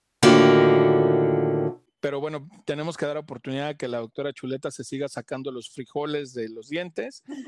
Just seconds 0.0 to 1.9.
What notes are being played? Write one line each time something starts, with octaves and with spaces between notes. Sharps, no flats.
A2 D3 D#3 F3 A#3 F#4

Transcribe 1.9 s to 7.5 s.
pero bueno, tenemos que dar oportunidad a que la doctora Chuleta se siga sacando los frijoles de los dientes,